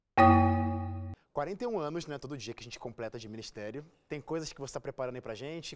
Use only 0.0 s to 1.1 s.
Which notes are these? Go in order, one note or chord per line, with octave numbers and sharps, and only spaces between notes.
F#2 A#3 E4 C#5 G5 D#6